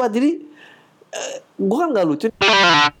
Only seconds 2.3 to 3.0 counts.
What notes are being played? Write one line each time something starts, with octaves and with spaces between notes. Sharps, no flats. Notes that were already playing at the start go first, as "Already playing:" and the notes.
G3
A3
G3
F3
E3
D3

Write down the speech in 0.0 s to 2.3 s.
banget. Jadi eh, gue kan nggak lucu